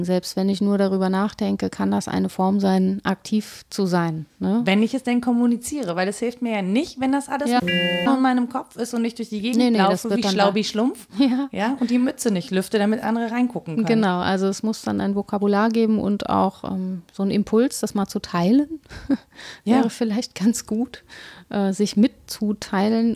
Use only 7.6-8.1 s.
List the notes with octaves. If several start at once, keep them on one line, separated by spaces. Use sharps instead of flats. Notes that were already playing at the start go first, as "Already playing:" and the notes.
F3
F#3 G#6 B6 D7 F7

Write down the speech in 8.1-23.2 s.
nur in meinem Kopf ist und ich durch die Gegend Nee, nee, laufe wie Schlaubi Schlumpf Ja. ja, und die Mütze nicht lüfte, damit andere reingucken können. Genau, also es muss dann ein Vokabular geben und auch ähm, so ein Impuls, das mal zu teilen, wäre vielleicht ganz gut, äh, sich mitzuteilen.